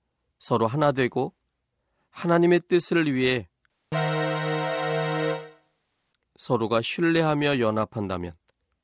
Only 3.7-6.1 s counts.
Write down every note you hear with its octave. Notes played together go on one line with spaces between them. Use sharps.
D#3 A#4 C5 E5 F#5 A#6